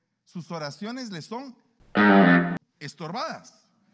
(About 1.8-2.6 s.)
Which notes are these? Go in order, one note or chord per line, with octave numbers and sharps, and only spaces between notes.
G#2
G2
F2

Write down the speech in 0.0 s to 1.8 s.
sus oraciones le son